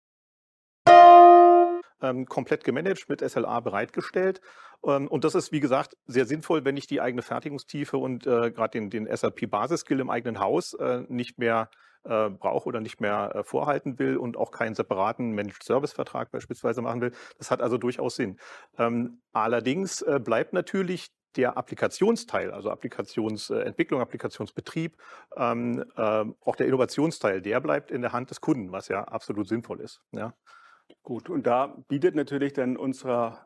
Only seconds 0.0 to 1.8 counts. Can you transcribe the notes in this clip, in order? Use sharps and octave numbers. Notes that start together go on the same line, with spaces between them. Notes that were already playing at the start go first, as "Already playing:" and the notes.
F4 D#5